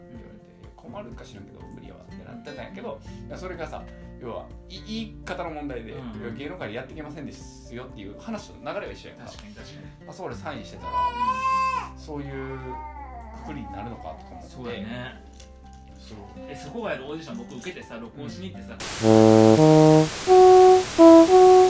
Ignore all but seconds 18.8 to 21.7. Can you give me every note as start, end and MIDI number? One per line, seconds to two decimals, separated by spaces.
19.03 19.57 45
19.57 20.00 51
20.29 20.76 66
20.99 21.22 64
21.29 21.66 66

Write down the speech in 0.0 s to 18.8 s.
言われて困るか知らんけど無理やわってなってたんやけどそれがさ要はい言い方の問題で、うん芸能界でやっていけませんですよっていう話と流れは一緒やんか。確かに確かに。まあ、そう俺サインしてたらそういうくくりになるのかとか思って。そうやね。そう。えそこがやるオーディション僕受けてさ録音しに行ってさ、うん。